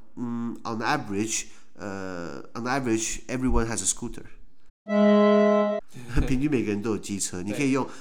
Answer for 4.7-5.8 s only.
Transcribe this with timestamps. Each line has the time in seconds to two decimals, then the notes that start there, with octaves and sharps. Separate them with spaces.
4.89 G#3 E5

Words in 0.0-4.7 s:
嗯，on average，呃，on average everyone has a scooter。